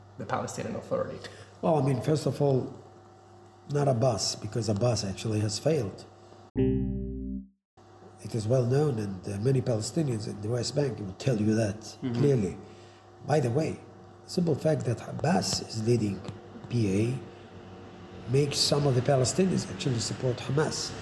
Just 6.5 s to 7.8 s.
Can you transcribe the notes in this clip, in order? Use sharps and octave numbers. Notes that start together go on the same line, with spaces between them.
A#1 C3 G3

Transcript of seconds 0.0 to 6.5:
the Palestinian Authority? Well, I mean, first of all, not Abbas, because Abbas actually has failed.